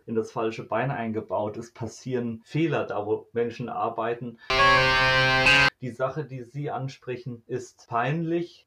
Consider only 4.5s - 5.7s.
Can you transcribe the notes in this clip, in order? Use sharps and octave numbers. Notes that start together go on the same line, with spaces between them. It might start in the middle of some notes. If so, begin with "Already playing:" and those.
Already playing: C3
C#5
C5
C#3 C5